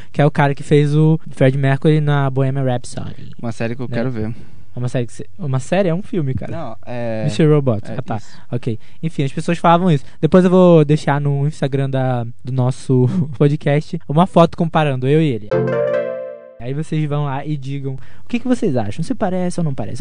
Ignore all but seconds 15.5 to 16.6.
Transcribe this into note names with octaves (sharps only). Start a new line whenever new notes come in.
C3 F3 A#3 F4 A4 C5
C5
A#4 D5
D5
C5 E5